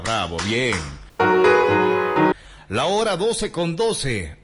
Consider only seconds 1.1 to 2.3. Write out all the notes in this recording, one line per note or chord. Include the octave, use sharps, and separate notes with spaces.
G#2 F#3 F#4 A#4
G#4 B4
G#2 F#3
D#3 F#3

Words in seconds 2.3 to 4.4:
La hora 12 con 12.